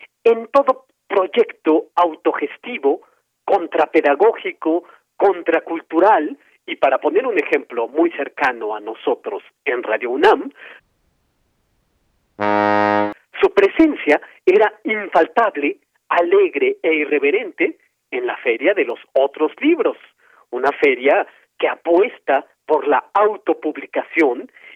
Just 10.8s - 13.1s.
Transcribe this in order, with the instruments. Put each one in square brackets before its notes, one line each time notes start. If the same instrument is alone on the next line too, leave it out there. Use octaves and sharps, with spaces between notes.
[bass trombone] G#2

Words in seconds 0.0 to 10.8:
en todo proyecto autogestivo contrapedagógico, contracultural, y para poner un ejemplo muy cercano a nosotros en Radio UNAM,